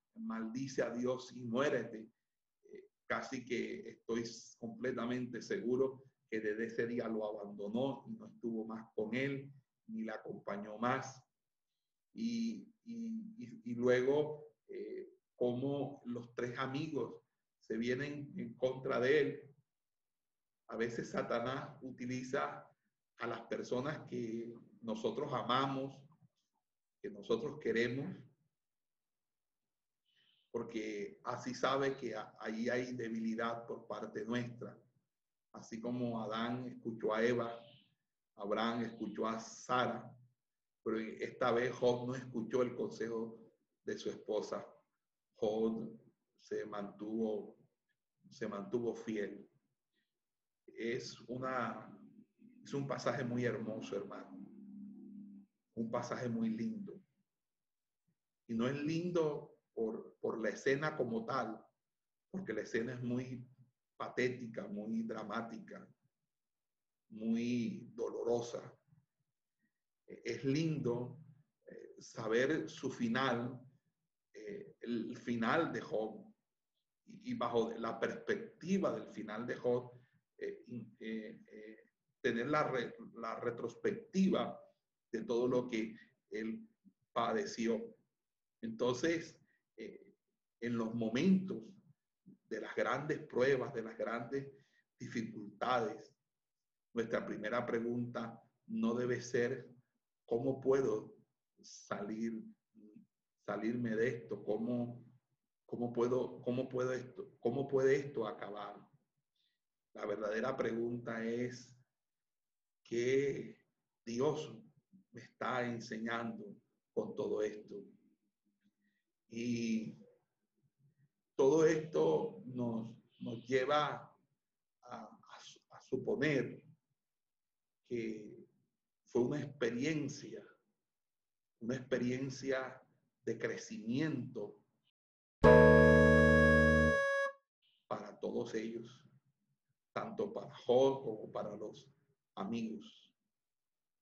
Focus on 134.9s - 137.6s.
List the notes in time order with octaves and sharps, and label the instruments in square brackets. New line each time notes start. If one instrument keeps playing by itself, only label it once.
[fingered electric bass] D#2 [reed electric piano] A4 B4 D#5 [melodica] C#5